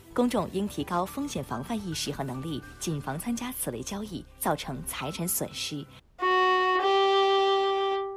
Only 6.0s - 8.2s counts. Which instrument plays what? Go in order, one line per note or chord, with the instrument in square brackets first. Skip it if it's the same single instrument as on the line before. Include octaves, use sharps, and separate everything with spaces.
[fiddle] F#4
G4